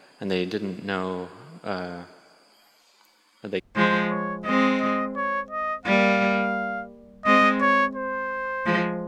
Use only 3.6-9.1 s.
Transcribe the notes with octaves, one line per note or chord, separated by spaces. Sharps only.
F3 G#3 C5
C#5
G#3 C4 D#5
D#5
C#5
D#5
G3 A#3 F5
G#3 C4 D#5
C#5
C5
F3 G#3